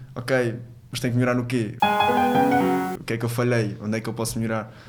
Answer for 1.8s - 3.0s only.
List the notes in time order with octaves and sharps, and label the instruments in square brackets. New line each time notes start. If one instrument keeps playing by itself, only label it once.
[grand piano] G#3 G#5
G#5
B3
G5
C#3 G5
F#5
F#3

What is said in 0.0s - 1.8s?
ok, mas tenho que melhorar no quê?